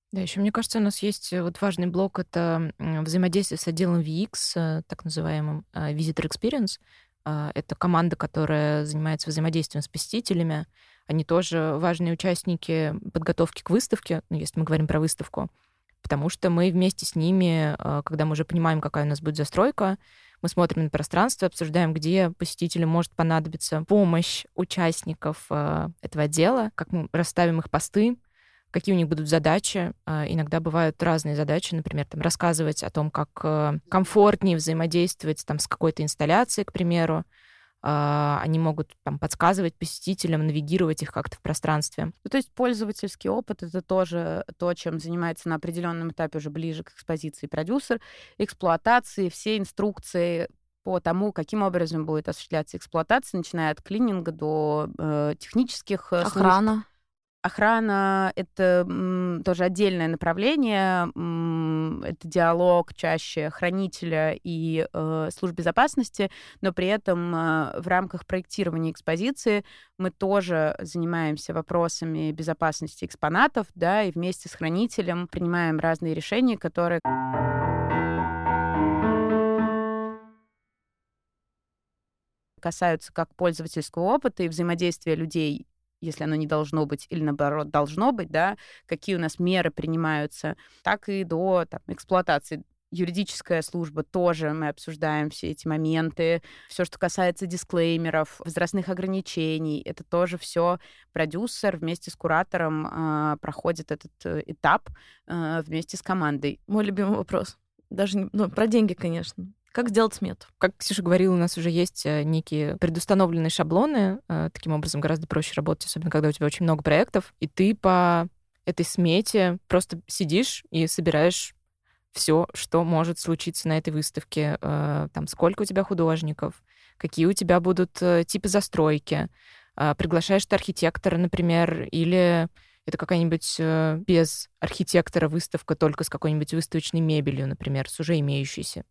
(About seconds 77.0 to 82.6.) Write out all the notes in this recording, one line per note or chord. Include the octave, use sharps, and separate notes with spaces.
C3
E1
E2
E2
E2
E2
G#2
A3
A3
A3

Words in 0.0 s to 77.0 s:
Да, еще мне кажется, у нас есть э, вот важный блок, это взаимодействие с отделом VX, э, так называемым э, Visitor Experience. Это команда, которая занимается взаимодействием с посетителями. Они тоже важные участники подготовки к выставке, ну, если мы говорим про выставку, потому что мы вместе с ними, когда мы уже понимаем, какая у нас будет застройка, мы смотрим на пространство, обсуждаем, где посетителю может понадобиться помощь участников этого отдела, как мы расставим их посты, какие у них будут задачи. А, иногда бывают разные задачи, например, там, рассказывать о том, как э, комфортнее взаимодействовать там, с какой-то инсталляцией, к примеру. А, они могут там, подсказывать посетителям, навигировать их как-то в пространстве. Ну, то есть пользовательский опыт— это тоже то, чем занимается на определенном этапе уже ближе к экспозиции продюсер, эксплуатации, все инструкции по тому, каким образом будет осуществляться эксплуатация, начиная от клининга до э, технических э, Охрана. Служб Охрана— это тоже отдельное направление. Это диалог чаще хранителя и э, служб безопасности, но при этом э, в рамках проектирования экспозиции мы тоже занимаемся вопросами безопасности экспонатов, да, и вместе с хранителем принимаем разные решения, которые